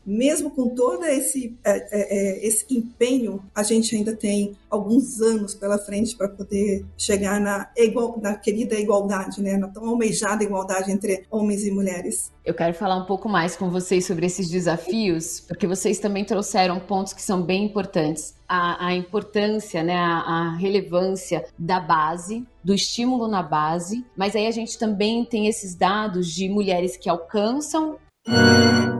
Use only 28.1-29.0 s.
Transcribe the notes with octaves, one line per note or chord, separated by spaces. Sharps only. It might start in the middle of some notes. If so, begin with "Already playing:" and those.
G2 B2 A#3 F#6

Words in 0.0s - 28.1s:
mesmo com todo esse, é, é, é, esse empenho, a gente ainda tem alguns anos pela frente para poder chegar na, igual, na querida igualdade, né? na tão almejada igualdade entre homens e mulheres. Eu quero falar um pouco mais com vocês sobre esses desafios, porque vocês também trouxeram pontos que são bem importantes a, a importância, né, a, a relevância da base, do estímulo na base, mas aí a gente também tem esses dados de mulheres que alcançam